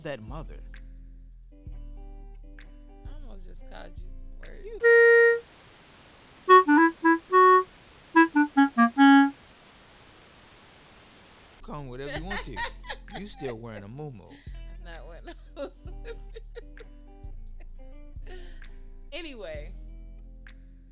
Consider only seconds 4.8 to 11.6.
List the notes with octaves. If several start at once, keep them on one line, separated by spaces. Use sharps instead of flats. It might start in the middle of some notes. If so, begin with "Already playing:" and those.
A#4
F#4
D4
E4
E4
F#4
E4
D4
C#4
A#3
C#4